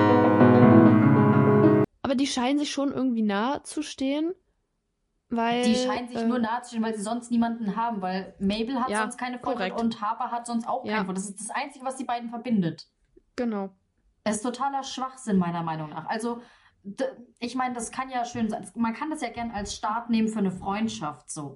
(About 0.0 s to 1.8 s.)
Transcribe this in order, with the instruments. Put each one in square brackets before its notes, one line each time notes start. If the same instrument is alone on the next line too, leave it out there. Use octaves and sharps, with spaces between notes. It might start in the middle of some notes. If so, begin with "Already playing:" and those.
Already playing: [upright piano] G#2 [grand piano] B2
[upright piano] B3
G#2
[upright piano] G#2 [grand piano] B2
[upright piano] B3
[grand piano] A2
[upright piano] E3
D#4
C#3
G#3
C#3
G#3
D#4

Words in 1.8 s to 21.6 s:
Aber die scheinen sich schon irgendwie nahe zu stehen. Weil. Die scheinen sich äh, nur nahe zu stehen, weil sie sonst niemanden haben, weil Mabel hat Ja, sonst keine Freundin und Harper hat sonst auch Ja. keinen Freund. Das ist das Einzige, was die beiden verbindet. Genau. Es ist totaler Schwachsinn, meiner Meinung nach. Also, ich meine, das kann ja schön sein. Man kann das ja gern als Start nehmen für eine Freundschaft, so.